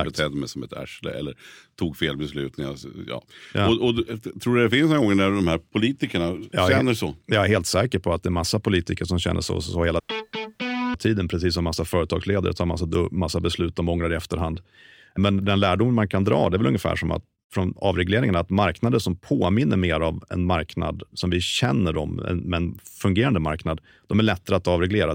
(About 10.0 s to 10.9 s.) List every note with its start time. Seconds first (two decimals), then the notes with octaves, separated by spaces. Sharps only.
10.11 A3
10.35 A3
10.61 B3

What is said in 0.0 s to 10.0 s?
betedde mig som ett arsle eller tog fel beslut. När jag, ja. Ja. Och, och, tror du det finns någon gång när de här politikerna Ja, känner så? Jag är helt säker på att det är massa politiker som känner så, så hela